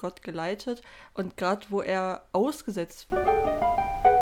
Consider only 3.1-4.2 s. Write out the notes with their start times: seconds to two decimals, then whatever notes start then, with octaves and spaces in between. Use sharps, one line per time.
3.12 F#4 D5
3.25 G#4 A4 G5
3.45 D4 D#5
3.62 F5 B5
3.78 G5
4.04 G#4 B4 F#5 G5